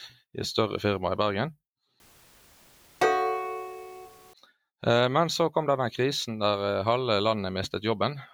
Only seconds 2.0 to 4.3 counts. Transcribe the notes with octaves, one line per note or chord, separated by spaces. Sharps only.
F#4 A4 C#5 F5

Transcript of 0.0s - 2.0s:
I et større firma i Bergen.